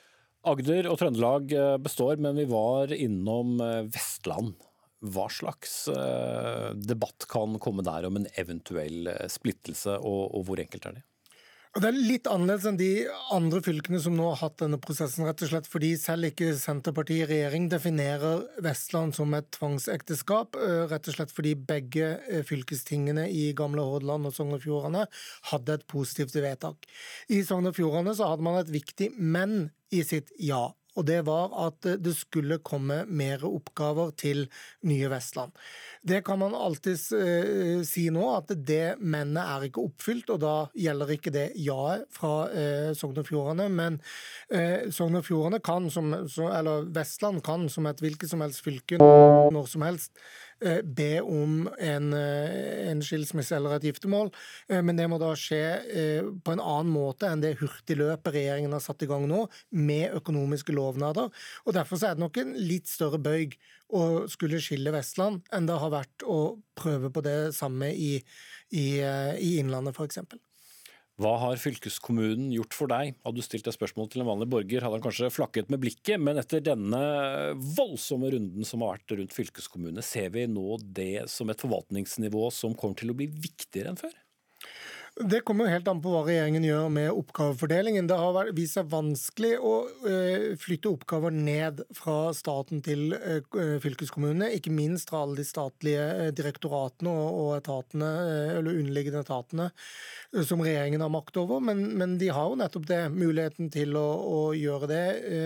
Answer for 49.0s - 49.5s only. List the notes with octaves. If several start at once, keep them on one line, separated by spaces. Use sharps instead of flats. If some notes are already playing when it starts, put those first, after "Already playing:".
Already playing: D3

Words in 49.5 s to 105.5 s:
når som helst, be om en, en skilsmisse eller et giftermål, men det må da skje på en annen måte enn det hurtigløpet regjeringen har satt i gang nå, med økonomiske lovnader. Og Derfor er det nok en litt større bøyg å skulle skille Vestland enn det har vært å prøve på det samme i, i, i Innlandet f.eks. Hva har fylkeskommunen gjort for deg? Hadde du stilt et spørsmål til en vanlig borger, hadde han kanskje flakket med blikket, men etter denne voldsomme runden som har vært rundt fylkeskommunene, ser vi nå det som et forvaltningsnivå som kommer til å bli viktigere enn før? Det kommer helt an på hva regjeringen gjør med oppgavefordelingen. Det har vist seg vanskelig å eh, flytte oppgaver ned fra staten til eh, fylkeskommunene, ikke minst fra alle de statlige eh, direktoratene og etatene, eller underliggende etatene som regjeringen har makt over. Men, men de har jo nettopp det, muligheten til å, å gjøre det.